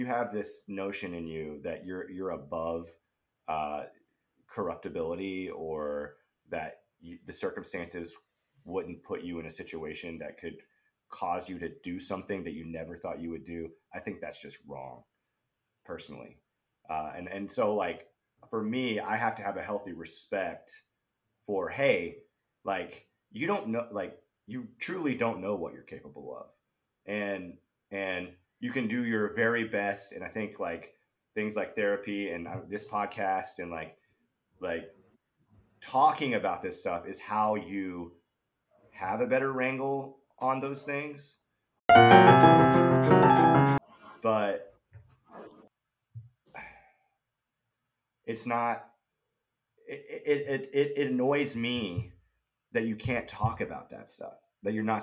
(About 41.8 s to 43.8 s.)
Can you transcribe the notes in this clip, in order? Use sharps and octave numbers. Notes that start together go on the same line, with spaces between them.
F5
A#2 F#5
F#3 G5
C3 G#5
E3 G#5
C3
F3
C3
D#3 F#3
C3 A5
G#5
E3 G5
G#5
C#3